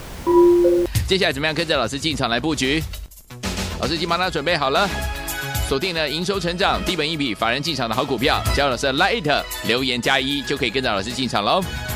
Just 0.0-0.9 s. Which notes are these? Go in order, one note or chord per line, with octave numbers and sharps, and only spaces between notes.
F4
C5